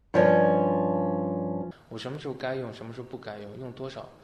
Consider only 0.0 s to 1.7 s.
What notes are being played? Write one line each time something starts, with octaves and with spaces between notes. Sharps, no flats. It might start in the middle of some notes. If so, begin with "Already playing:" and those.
G2 F3 C#4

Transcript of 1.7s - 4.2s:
我什么时候该用，什么时候不该用，用多少。